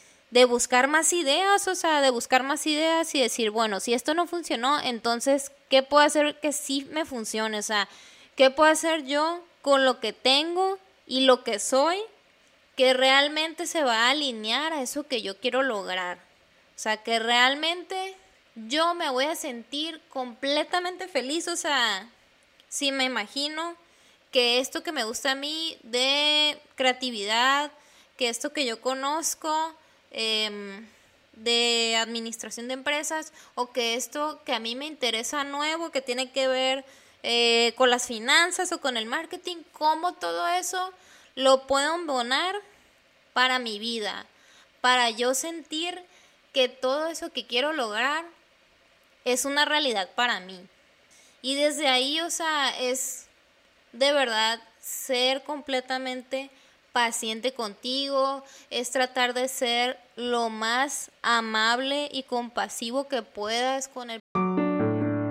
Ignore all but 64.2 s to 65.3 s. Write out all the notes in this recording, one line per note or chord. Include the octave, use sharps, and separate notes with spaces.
F#3 D6
D4
A2
D4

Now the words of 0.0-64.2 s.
de buscar más ideas, o sea, de buscar más ideas y decir, bueno, si esto no funcionó, entonces, ¿qué puedo hacer que sí me funcione? O sea, ¿qué puedo hacer yo con lo que tengo y lo que soy que realmente se va a alinear a eso que yo quiero lograr? O sea, que realmente yo me voy a sentir completamente feliz, o sea, si me imagino que esto que me gusta a mí de creatividad, que esto que yo conozco em, de administración de empresas, o que esto que a mí me interesa nuevo, que tiene que ver eh, con las finanzas o con el marketing, cómo todo eso lo puedo embonar para mi vida, para yo sentir que todo eso que quiero lograr es una realidad para mí. Y desde ahí, o sea, es de verdad ser completamente paciente contigo, es tratar de ser lo más amable y compasivo que puedas con el